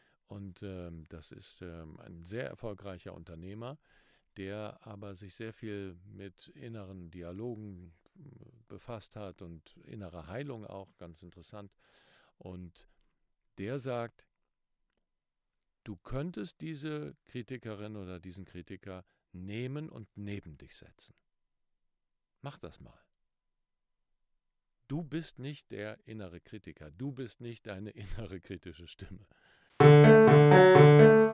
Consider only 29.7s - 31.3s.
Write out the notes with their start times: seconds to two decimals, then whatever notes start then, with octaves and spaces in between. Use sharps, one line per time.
29.80 D3
30.04 A3
30.27 D3
30.51 F#3
30.75 D3
30.99 A3